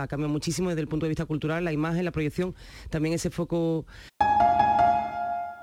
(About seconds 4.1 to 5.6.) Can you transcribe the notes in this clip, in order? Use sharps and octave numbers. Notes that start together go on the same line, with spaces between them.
G#5
F5
G#5
F5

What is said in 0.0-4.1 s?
Ha cambiado muchísimo desde el punto de vista cultural, la imagen, la proyección, también ese foco